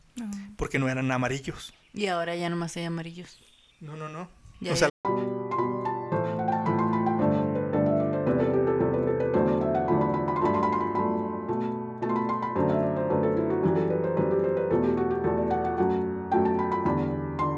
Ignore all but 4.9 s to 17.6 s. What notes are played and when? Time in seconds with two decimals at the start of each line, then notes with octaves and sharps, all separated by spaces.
5.05 B2 G3 B5
5.51 C6
5.58 B2 G3 B5
5.85 A5
6.12 A2 E3 A3 C5
6.39 F#5
6.48 G5
6.52 A5
6.65 A2 E3 A3 B5
6.79 C6
6.93 B5
7.06 G5
7.19 G2 D3 A3 C5
7.37 C5
7.55 B4
7.73 G2 D3 A3 A4
7.86 E5
8.00 D5
8.13 C5
8.26 E2 C3 G3 B4
8.40 A4
8.53 G4
8.67 A4
8.80 E2 C3 G3 A4
8.94 B4
9.07 A4
9.20 B4
9.34 E2 D3 F#3 A3 C5
9.48 D5
9.61 E5
9.75 F#5
9.88 E2 D3 F#3 A3 B5
10.01 B5
10.14 B5
10.28 B5
10.36 C6
10.41 G2 F#3 A3 B5
10.54 C6
10.63 B5
10.72 C6
10.80 B5
10.95 G2 F#3 A3 B5
11.48 B2 A3
12.02 B2 A3 A5
12.09 C6
12.16 B5
12.29 C6
12.42 B5
12.56 F#2 D3 A3 C5
12.69 E5
12.83 D5
12.96 C5
13.10 F#2 D3 A3 B4
13.23 A4
13.37 E4
13.50 F#4
13.63 F#2 E3 G3 F#4
13.76 A4
13.90 B4
14.04 C5
14.17 F#2 E3 G3 B4
14.31 G4
14.44 C5
14.57 B4
14.71 E2 B2 A3 A4
14.84 G4
14.97 F#4
15.11 G4
15.24 E2 B2 A3 A4
15.37 D5
15.50 F#5
15.64 F#5
15.78 F#2 F#3 A3 F#5
16.32 F#2 F#3 A3 G5
16.45 A5
16.59 B5
16.72 B5
16.85 E2 D3 G3 B5
17.39 D3 C6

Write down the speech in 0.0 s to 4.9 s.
No. porque no eran amarillos. Y ahora ya nomás hay amarillos. No, no, no. Ya, o sea, ya.